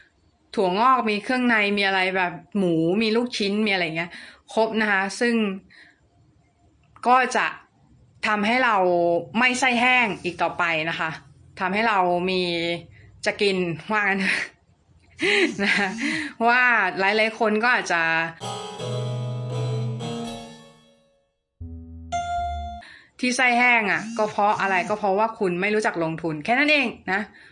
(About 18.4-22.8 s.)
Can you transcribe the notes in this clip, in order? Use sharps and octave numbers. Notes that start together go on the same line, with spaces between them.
F#3 G3 A3 C4 G#4 C5
B2 D3 G#3 A3
B1 A2 D3
A#2 D3 D#3
A4 C#5
E2
F5
D2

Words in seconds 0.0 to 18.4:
ถั่วงอกมีเครื่องในมีอะไรแบบหมูมีลูกชิ้นมีอะไรเงี้ยครบนะคะ ซึ่งก็จะทำให้เราไม่ไส้แห้งอีกต่อไปนะคะทำให้เรามีจะกินว่างั้นนะว่าหลายๆคนก็อาจจะ